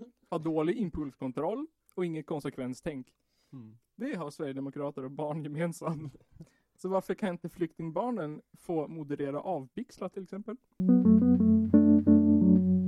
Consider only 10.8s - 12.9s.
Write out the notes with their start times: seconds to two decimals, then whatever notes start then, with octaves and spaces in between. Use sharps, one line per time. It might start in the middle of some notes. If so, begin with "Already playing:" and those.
Already playing: F#3
10.89 B3
11.05 F#2 A3
11.22 B3
11.40 F#2 A3
11.73 F#2 A3 D4
12.07 F#2 A3 D4
12.41 F#3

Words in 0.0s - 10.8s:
har dålig impulskontroll och inget konsekvenstänk. Mm. Det har Sverigedemokrater och barn gemensamt. Så varför kan inte flyktingbarnen få moderera avpixlat till exempel?